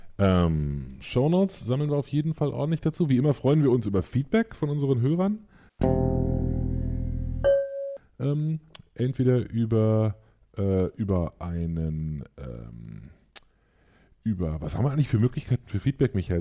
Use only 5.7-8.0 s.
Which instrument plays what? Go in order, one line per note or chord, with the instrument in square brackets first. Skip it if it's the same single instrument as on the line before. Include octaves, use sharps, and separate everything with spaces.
[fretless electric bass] E1 C3
[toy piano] C#5